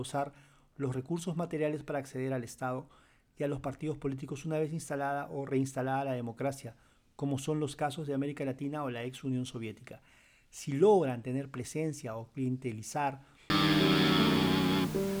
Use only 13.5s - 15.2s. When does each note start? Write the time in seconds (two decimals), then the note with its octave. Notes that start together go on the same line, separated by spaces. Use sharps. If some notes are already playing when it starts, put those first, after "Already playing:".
Already playing: G2 D#3
13.61 D#3
13.80 F#2 G3
13.99 A#3
14.18 A3
14.95 G3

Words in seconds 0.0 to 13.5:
usar los recursos materiales para acceder al Estado y a los partidos políticos una vez instalada o reinstalada la democracia, como son los casos de América Latina o la ex Unión Soviética. Si logran tener presencia o clientelizar